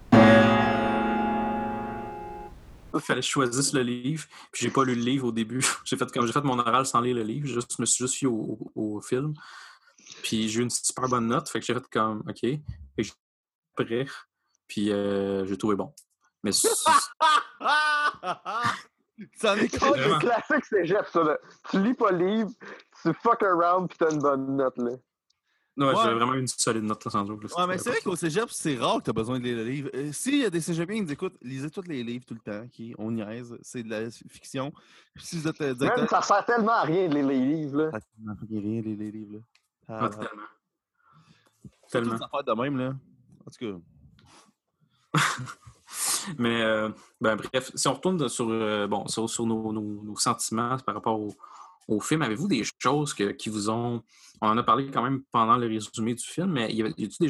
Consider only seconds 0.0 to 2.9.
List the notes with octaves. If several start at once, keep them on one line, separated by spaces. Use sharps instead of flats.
B1 A2 F3 F#3 G#3